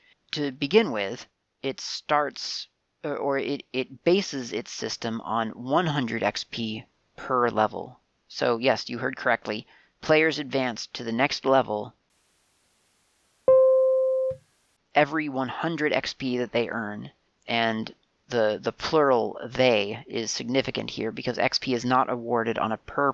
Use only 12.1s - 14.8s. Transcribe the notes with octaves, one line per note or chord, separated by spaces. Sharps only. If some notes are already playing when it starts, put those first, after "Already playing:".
C5